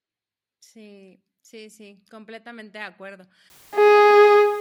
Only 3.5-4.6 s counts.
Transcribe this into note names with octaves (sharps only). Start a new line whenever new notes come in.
G#4